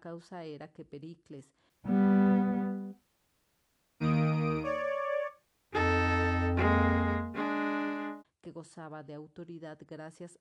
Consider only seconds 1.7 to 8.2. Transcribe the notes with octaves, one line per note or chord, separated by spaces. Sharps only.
G3 B3
D#2 D#3 A#3 D#6 D7
C#5 D5
F2 D#4 A4
G#3 A#3
G#3 D4